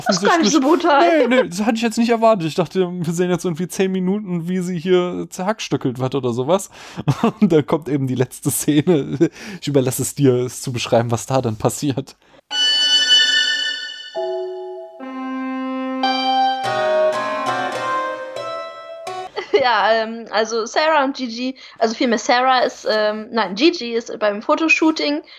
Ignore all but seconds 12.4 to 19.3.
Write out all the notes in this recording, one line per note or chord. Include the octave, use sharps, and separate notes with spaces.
F#6 A6
F#4 E5 G#5
C4
G5
G#3 C#4 D#4 F#4
A3 C4 C#4
C4 D4 F4 F#4
D#4 C5
E5
F#4